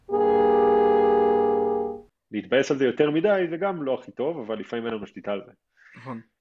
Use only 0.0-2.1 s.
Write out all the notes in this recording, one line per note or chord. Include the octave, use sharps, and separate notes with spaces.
G2 A#3 G4 G#4